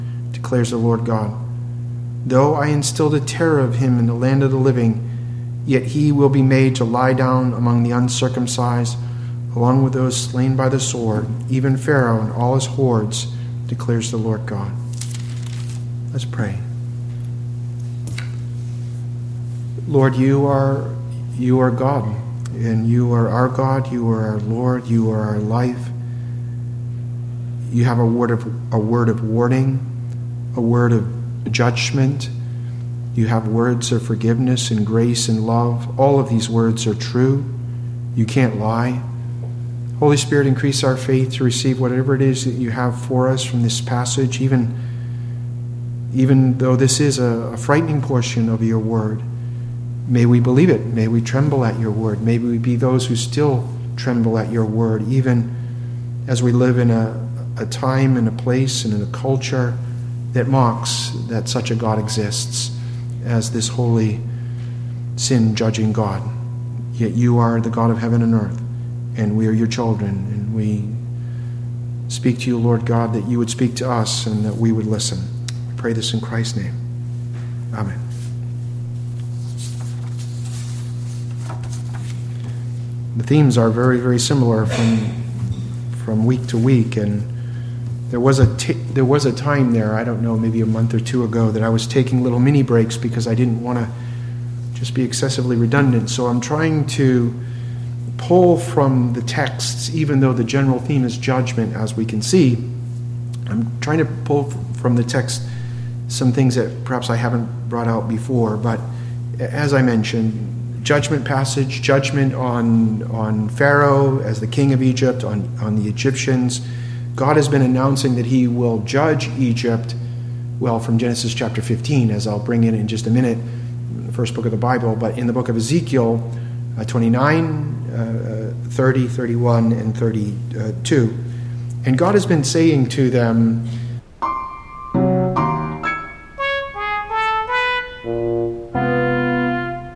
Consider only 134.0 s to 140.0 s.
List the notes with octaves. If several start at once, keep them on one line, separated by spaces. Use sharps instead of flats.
C6 D6
C3 F#3
D#2 A#5 C6 D6
E6 G#6 C#7
C#5
G#4
A4
B4
A#2
C3 G#3 B3 F4